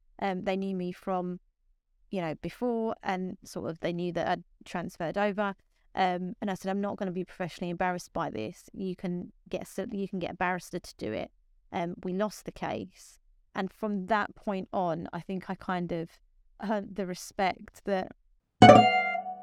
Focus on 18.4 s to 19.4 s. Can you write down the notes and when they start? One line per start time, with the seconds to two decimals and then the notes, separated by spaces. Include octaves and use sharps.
18.62 F#5
18.69 D5
18.75 F5